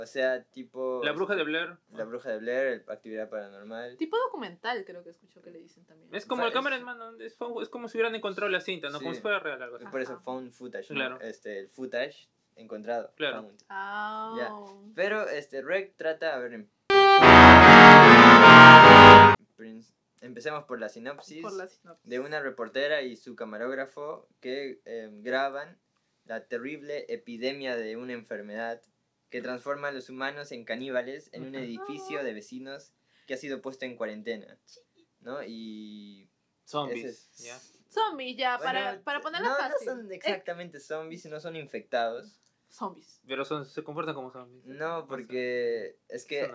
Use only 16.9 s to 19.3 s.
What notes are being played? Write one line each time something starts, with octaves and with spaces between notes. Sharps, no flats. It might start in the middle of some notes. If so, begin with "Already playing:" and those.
Already playing: G4
E2 C#3 F#3 B3 D#4
D3 F#3 A#3 D#4 G#4
A#2 F3 G#3 B3 A4
C3 F3 A#3 D#4 A#4
G2 D#3 G#3 B3